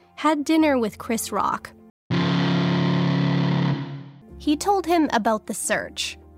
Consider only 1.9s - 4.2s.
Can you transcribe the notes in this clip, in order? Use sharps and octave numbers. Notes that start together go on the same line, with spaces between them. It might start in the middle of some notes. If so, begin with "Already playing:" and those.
C#3 F3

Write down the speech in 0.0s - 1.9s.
had dinner with Chris Rock.